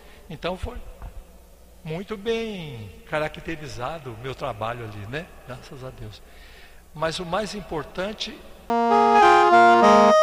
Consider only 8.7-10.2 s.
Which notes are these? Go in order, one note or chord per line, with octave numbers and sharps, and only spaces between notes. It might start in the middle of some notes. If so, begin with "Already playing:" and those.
Already playing: A#3
G#4
G#5
F4 G5
A#3 F5
G#3 D#5